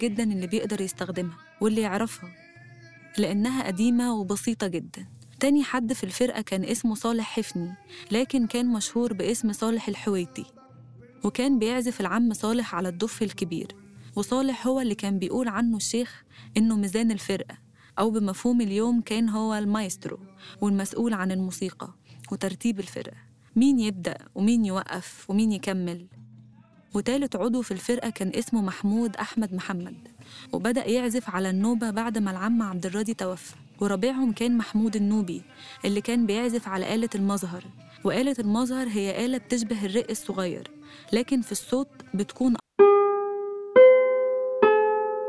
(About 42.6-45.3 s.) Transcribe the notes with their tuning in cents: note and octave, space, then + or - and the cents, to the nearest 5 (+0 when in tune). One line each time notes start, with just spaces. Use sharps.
G#4 -45
C5 -30
A4 -45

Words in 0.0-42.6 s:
جدا اللي بيقدر يستخدمها واللي يعرفها لأنها قديمة وبسيطة جدا. تاني حد في الفرقة كان اسمه صالح حفني لكن كان مشهور باسم صالح الحويتي وكان بيعزف العم صالح على الدف الكبير وصالح هو اللي كان بيقول عنه الشيخ إنه ميزان الفرقة أو بمفهوم اليوم كان هو المايسترو والمسؤول عن الموسيقى وترتيب الفرقة مين يبدأ ومين يوقف ومين يكمل. وتالت عضو في الفرقة كان اسمه محمود أحمد محمد وبدأ يعزف على النوبة بعد ما العم عبد الراضي توفى. ورابعهم كان محمود النوبي اللي كان بيعزف على آلة المظهر. وآلة المظهر هي آلة بتشبه الرق الصغير لكن في الصوت بتكون